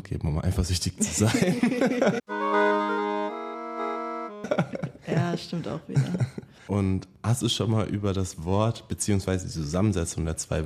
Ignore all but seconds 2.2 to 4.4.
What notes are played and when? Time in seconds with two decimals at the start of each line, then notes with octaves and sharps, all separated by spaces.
2.29 G#3 D#4 B4
2.40 C#5
2.53 G#4 B4
2.79 G#4
2.88 A#4
2.97 G#4
3.28 A#3 E4
3.78 G#4
4.28 G#3